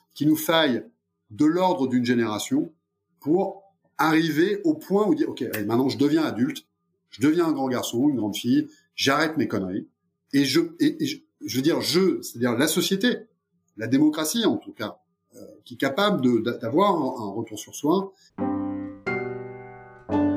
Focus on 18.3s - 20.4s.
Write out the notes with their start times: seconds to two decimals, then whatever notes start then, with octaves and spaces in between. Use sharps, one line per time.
18.38 G2 C4
19.06 B2 G3 F#4 F6 C7
20.09 G1 G#3 D4 A5